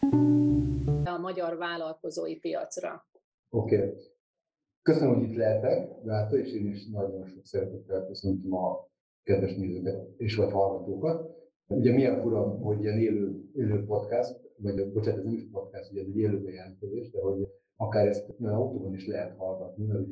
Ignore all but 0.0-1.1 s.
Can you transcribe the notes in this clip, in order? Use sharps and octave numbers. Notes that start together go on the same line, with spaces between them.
C#4
B2 D4
C#2
D3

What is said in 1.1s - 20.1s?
a magyar vállalkozói piacra? Oké. Okay. Köszönöm, hogy itt lehetek, Gáta, és én is nagyon sok szeretettel köszöntöm a kedves nézőket és vagy hallgatókat. Ugye milyen fura, hogy ilyen élő, élő podcast, vagy bocsánat, ez nem is podcast, ugye ez egy élő bejelentkezés, de hogy akár ezt olyan autóban is lehet hallgatni, mert ugye